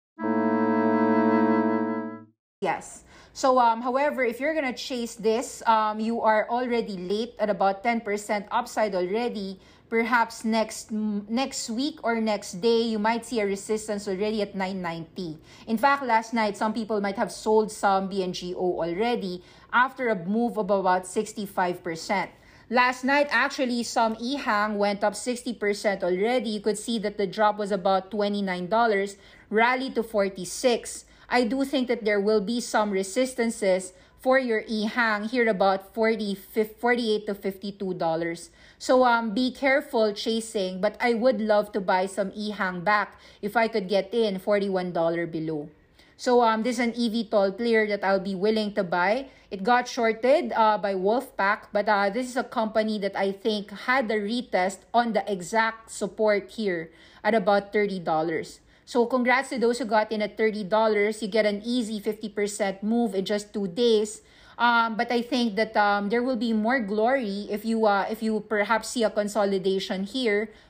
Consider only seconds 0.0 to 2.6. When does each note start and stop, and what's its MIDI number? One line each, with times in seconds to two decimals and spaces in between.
0.20 2.24 45
0.20 2.24 57
0.20 2.24 58
0.20 2.24 63
0.20 2.24 64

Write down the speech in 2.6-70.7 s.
Yes. So, um, however, if you're gonna chase this, um, you are already late at about 10% upside already. Perhaps next next week or next day you might see a resistance already at 990 in fact last night some people might have sold some bngo already after a move of about 65% last night actually some ehang went up 60% already. You could see that the drop was about $29 rally to 46 i do think that there will be some resistances for your ehang here about 40 48 to 52 dollars. So um be careful chasing but i would love to buy some ehang back if i could get in 41 dollar below. So um this is an eVTOL player that i'll be willing to buy. It got shorted uh, by wolfpack but uh, this is a company that i think had a retest on the exact support here at about 30 dollars so congrats to those who got in at $30. You get an easy 50% move in just two days. Um, but I think that um, there will be more glory if you uh, if you perhaps see a consolidation here,